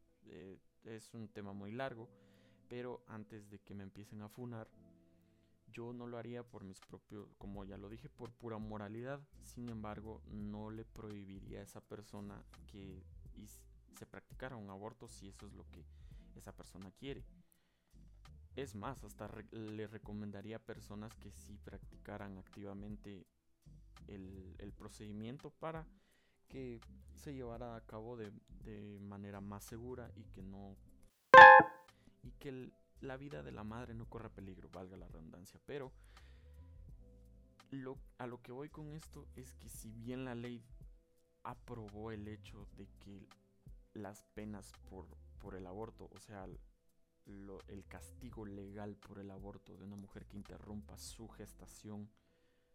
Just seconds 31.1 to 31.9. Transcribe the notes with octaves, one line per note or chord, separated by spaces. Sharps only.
C5 G#5 A5